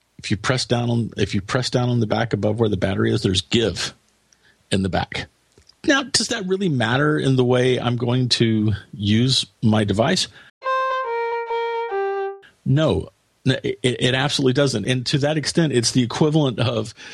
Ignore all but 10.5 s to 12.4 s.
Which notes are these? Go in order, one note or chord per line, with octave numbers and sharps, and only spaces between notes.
C5
A#4
A#4
G4